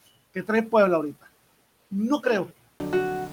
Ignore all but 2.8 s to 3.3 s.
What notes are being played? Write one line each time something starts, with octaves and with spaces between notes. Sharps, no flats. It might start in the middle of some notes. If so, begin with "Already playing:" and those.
Already playing: F2 D3 F#3 D4
F#4